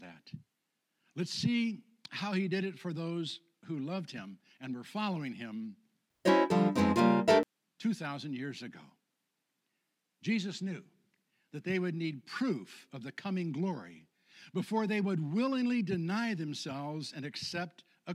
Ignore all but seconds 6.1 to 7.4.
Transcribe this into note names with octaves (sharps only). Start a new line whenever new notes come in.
C#4 E4 F#4 C5 C#5 D#5
D3 F3 G3 A4
F2 C3 G#3 B3 C4 D#4
C#3 G3 A3 A#3 F4
A3 D4 G4 A4 A#4 E5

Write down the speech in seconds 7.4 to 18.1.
2,000 years ago. Jesus knew that they would need proof of the coming glory before they would willingly deny themselves and accept a